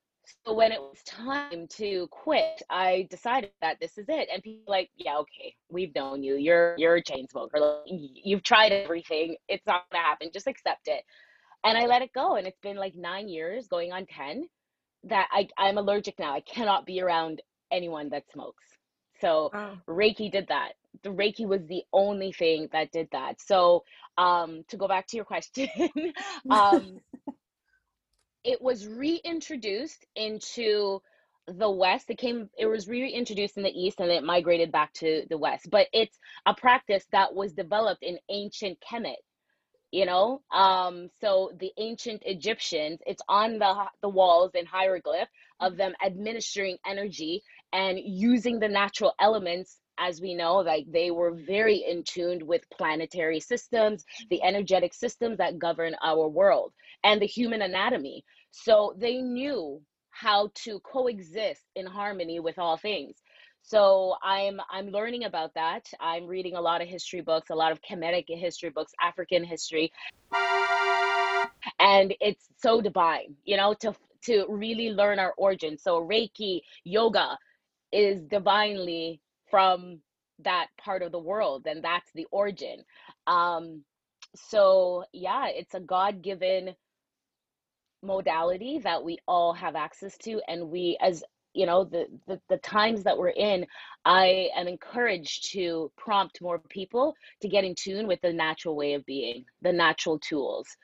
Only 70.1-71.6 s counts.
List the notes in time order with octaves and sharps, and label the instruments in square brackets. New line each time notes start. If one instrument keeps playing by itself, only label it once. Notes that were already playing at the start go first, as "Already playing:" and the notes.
[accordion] G4 F5 A#5 B5 D6 F6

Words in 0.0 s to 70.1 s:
so when it was time to quit, I decided that this is it. And people like, yeah, okay, we've known you. You're you're a chain smoker. You've tried everything. It's not gonna happen. Just accept it. And I let it go. And it's been like nine years, going on ten, that I I'm allergic now. I cannot be around anyone that smokes. So oh. Reiki did that. The Reiki was the only thing that did that. So um, to go back to your question, um, it was reintroduced into the west. It came it was reintroduced in the east and it migrated back to the west. But it's a practice that was developed in ancient kemet you know? Um so the ancient egyptians it's on the the walls in hieroglyph of them administering energy and using the natural elements as we know like they were very in tuned with planetary systems the energetic systems that govern our world and the human anatomy. So they knew how to coexist in harmony with all things. So i'm i'm learning about that. I'm reading a lot of history books a lot of kemetic history books african history